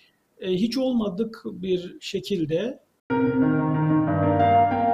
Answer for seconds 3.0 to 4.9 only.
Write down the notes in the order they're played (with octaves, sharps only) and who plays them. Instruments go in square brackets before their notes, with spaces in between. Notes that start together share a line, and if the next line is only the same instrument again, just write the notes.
[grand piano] C3 A#4
C3
D#3
D#3
D#3
D#3
G2
A#3
A#3 F5
A#3
A#3 G5